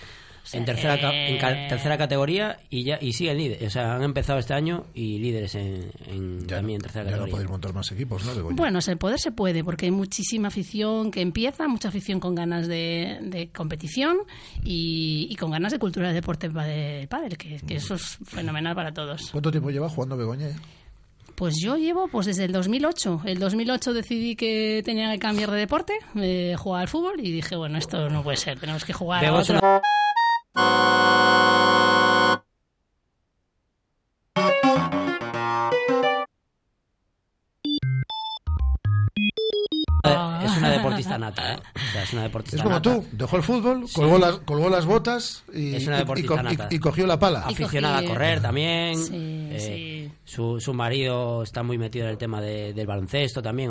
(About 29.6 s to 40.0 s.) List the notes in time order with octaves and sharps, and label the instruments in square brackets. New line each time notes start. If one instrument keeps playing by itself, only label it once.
[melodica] G3
G#5
A#5
[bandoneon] G#2 F#3 B3 C6 C#6 F#6
[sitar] F#3
C#5
C4
E2
F#2
F4
A#2
A#2
B4
C4
D5
[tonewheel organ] D4
C3
A5
D#2
C2
G#2
G#3
A4
G#4
D#4
D#2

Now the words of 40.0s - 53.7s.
una, de- es una deportista nata, ¿eh? O sea, es una deportista Es como nata. tú, dejó el fútbol, colgó, las, colgó las botas y, Es una y- y deportista co- y- nata. y cogió la pala. Aficionada a correr también. Sí, eh, Su, su marido está muy metido en el tema de- del baloncesto también.